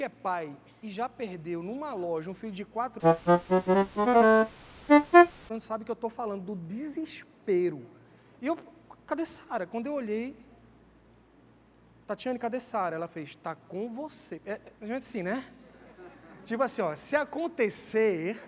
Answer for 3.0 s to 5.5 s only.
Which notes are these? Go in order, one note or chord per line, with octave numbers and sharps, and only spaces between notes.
E3
F3
F#3
F#3
G3
G#3
B3
A#3
A3
D4
F4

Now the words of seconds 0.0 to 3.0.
é pai e já perdeu numa loja um filho de quatro